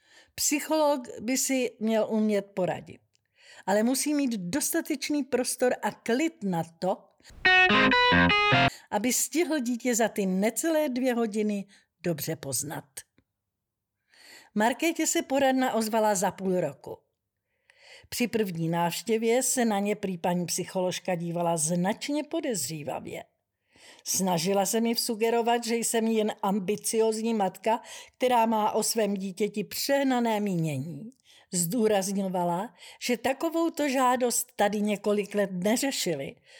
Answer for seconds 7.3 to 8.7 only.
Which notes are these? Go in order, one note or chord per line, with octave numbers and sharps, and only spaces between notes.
F#4
G#3 C4
B4
F2
G#4
C3 F5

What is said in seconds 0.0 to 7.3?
Psycholog by si měl umět poradit, ale musí mít dostatečný prostor a klid na to,